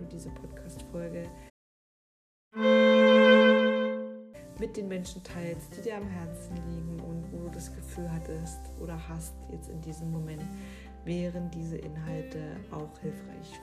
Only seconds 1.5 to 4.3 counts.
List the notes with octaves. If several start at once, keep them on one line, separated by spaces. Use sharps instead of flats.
A3 C5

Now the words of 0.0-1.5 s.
diese Podcast-Folge